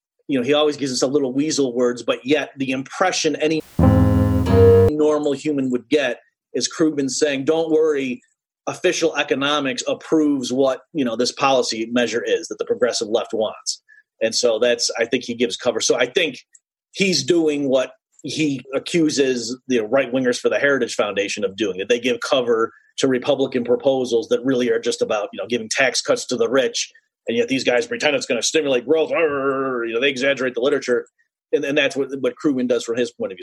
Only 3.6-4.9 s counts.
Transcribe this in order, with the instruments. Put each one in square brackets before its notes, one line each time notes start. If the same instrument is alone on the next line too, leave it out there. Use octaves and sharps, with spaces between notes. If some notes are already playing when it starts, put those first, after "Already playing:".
[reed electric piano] E2 C4 [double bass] G#2
[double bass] G2 [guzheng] G#3 A#3